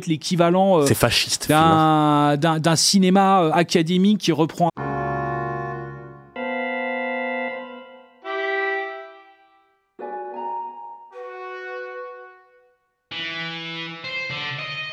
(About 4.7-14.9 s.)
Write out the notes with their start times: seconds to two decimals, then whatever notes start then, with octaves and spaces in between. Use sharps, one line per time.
4.77 C#2 A#2 F4 F#4
6.36 B3 C5 F5 A5 B5
8.25 E4 G4
9.99 F#4 B4 D5 G#5
10.34 G#5 A#5
11.13 F#4 B4
13.11 E3
14.04 C5
14.31 D3
14.59 D#5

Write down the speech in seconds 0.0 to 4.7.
être l'équivalent euh, C'est fasciste. d'un, cinéma euh, académique qui reprend